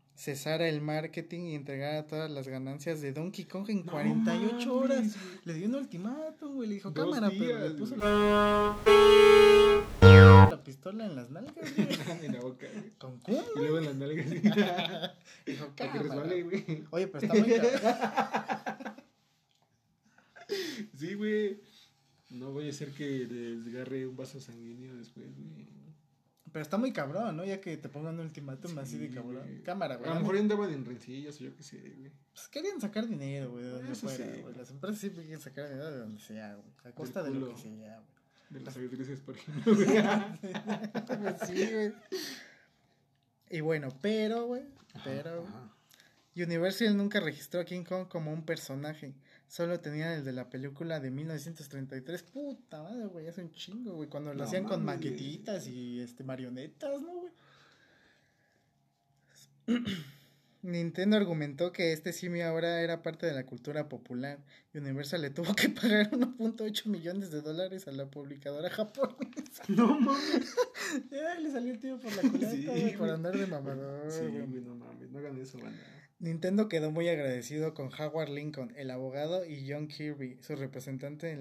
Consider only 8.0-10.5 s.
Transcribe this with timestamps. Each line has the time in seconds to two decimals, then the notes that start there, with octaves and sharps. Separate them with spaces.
8.02 G#3
8.86 A3 G#4
10.02 G2 A#4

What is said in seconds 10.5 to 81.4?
la pistola en las nalgas, güey. en la boca, güey. ¿Con cómo? Y luego en las nalgas. Dijo, Para que cámara. resbale, güey. Oye, pero está muy caro. Sí, güey. No voy a hacer que desgarre un vaso sanguíneo después, güey. Pero está muy cabrón, ¿no? Ya que te pongan un ultimátum así de Sí, cabrón. güey. Cámara, güey. A lo mejor andaban en rencillas o yo qué sé, güey. Pues querían sacar dinero, güey, de donde Eso fuera, sí. güey. Las empresas siempre quieren sacar dinero de donde sea, güey. A costa de lo que sea, güey. De las avedreces, por ejemplo, güey. Sí, güey. Y bueno, pero, güey, pero, Ajá. Universal nunca registró a King Kong como un personaje. Solo tenían el de la película de 1933. Puta madre, güey, hace un chingo, güey. Cuando lo No hacían con maquetitas y este marionetas, ¿no, güey? Nintendo argumentó que este simio ahora era parte de la cultura popular. Universal le tuvo que pagar 1.8 millones de dólares a la publicadora japonesa. No mames. Ya le salió el tío por la culata, Sí, por andar de mamador, Sí, güey. güey, no mames. No hagan eso, banda. Nintendo quedó muy agradecido con Howard Lincoln, el abogado, y John Kirby, su representante en